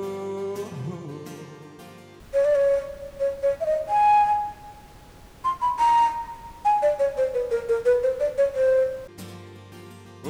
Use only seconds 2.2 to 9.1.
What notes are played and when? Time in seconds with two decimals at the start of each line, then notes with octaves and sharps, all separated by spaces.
2.34 C#5
2.45 D5
2.55 C#5
3.20 C#5
3.43 C#5
3.61 E5
3.66 D#5
3.89 G#5
5.44 C6
5.62 B5
5.79 A#5
6.65 G#5
6.82 D5
6.99 C#5
7.17 C5
7.34 B4
7.51 A#4
7.69 A#4
7.85 B4
8.03 C5
8.20 D5
8.38 C#5
8.55 C5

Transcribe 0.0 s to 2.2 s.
oh,